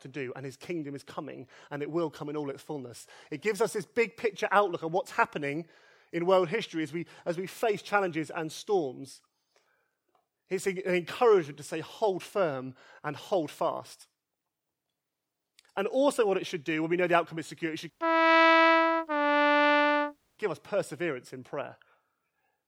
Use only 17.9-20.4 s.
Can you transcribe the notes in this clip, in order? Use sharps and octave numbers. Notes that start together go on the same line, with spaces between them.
E4
D4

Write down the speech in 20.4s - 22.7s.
give us perseverance in prayer.